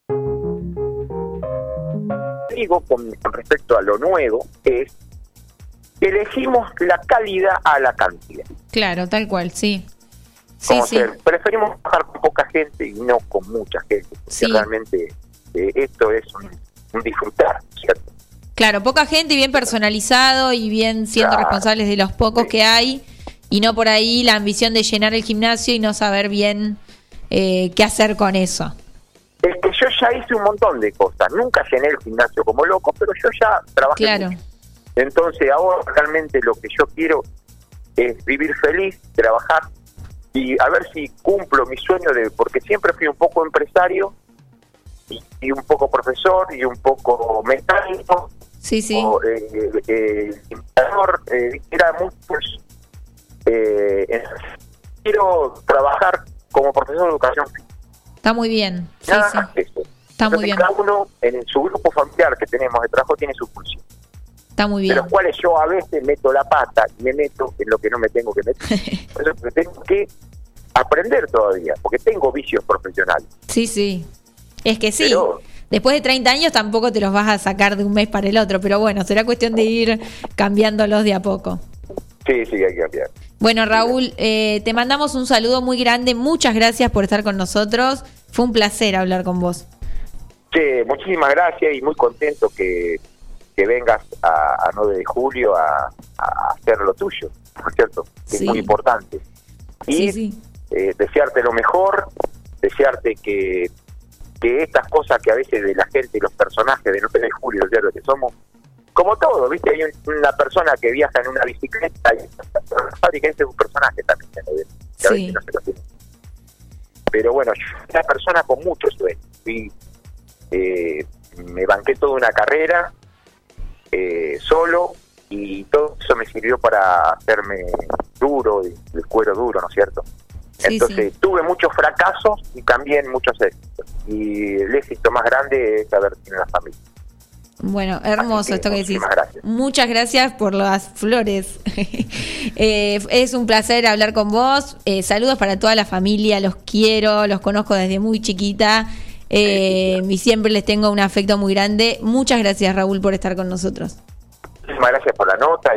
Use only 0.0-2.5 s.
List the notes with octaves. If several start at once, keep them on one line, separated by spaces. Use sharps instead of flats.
C3 G#4
C#2
F3
C#2
C3 G#4
C#2
F3 G4 A#4
C#2
C3 C5 D#5
C2
D#3
G#3
C3 C#5 F5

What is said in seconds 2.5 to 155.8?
digo con, con respecto a lo nuevo es que elegimos la calidad a la cantidad. Claro, tal cual, sí. Sí, Como sí. ser, preferimos trabajar con poca gente y no con mucha gente, porque Sí. realmente eh, esto es un, un disfrutar, ¿cierto? Claro, poca gente y bien personalizado y bien siendo Claro. responsables de los pocos Sí. que hay y no por ahí la ambición de llenar el gimnasio y no saber bien eh, qué hacer con eso. Yo ya hice un montón de cosas. Nunca llené el gimnasio como loco, pero yo ya trabajé. Claro. mucho. Entonces ahora realmente lo que yo quiero es vivir feliz, trabajar y a ver si cumplo mi sueño de, porque siempre fui un poco empresario y, y un poco profesor y un poco mecánico, Sí, sí. o, eh, eh, eh, era muchos. Eh, quiero trabajar como profesor de educación física. Está muy bien. Sí, Nada sí. más que eso. Está muy bien. Cada uno en su grupo familiar que tenemos de trabajo tiene su función, Está muy de bien. los cuales yo a veces meto la pata y me meto en lo que no me tengo que meter. Por eso tengo que aprender todavía, porque tengo vicios profesionales. Sí, sí. Es que sí. Pero- Después de 30 años tampoco te los vas a sacar de un mes para el otro, pero bueno, será cuestión de ir cambiándolos de a poco. Sí, sí, hay que cambiar. Bueno, Raúl, eh, te mandamos un saludo muy grande. Muchas gracias por estar con nosotros. Fue un placer hablar con vos. Che, muchísimas gracias y muy contento que, que vengas a, a 9 de julio a, a hacer lo tuyo, ¿no es cierto? Sí. Es muy importante. Y Sí, sí. eh, desearte lo mejor, desearte que, que estas cosas que a veces de la gente y los personajes de 9 de julio, ¿cierto? Que somos como todo, ¿viste? Hay un- una persona que viaja en una bicicleta y y que ese es un personaje también, ¿no? que a Sí. veces no se lo tiene. Pero bueno, yo soy una persona con muchos sueños. Fui, eh, me banqué toda una carrera eh, solo y todo eso me sirvió para hacerme duro, el cuero duro, ¿no es cierto? Sí, Entonces tuve muchos fracasos y también muchos éxitos. Y el éxito más grande es haber tenido una familia. Bueno, hermoso que esto que decís. muchísimas gracias. Muchas gracias por las flores. Eh, es un placer hablar con vos. Eh, saludos para toda la familia, los quiero, los conozco desde muy chiquita. Eh, y siempre les tengo un afecto muy grande. Muchas gracias, Raúl, por estar con nosotros. Muchísimas gracias por la nota